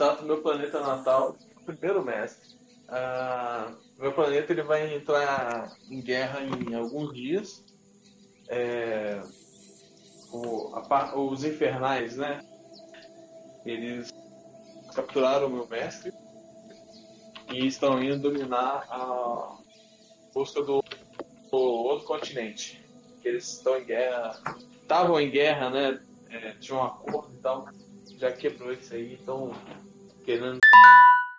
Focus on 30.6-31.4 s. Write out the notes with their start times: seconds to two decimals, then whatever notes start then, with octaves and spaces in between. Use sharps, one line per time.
30.63 A6
30.73 B5
30.84 F#6